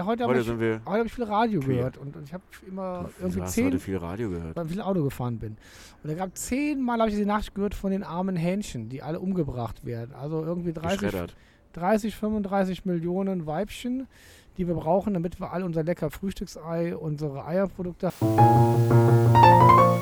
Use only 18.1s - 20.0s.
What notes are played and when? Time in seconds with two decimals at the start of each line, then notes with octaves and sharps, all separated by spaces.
18.21 A2
18.38 A#2 G#5
18.56 A#2
18.74 A#2
18.91 A#2
19.08 A#2
19.26 A#2
19.35 A#5
19.43 F3 A5
19.52 A#5
19.60 A#2 B5
19.69 C6
19.78 F3 C#6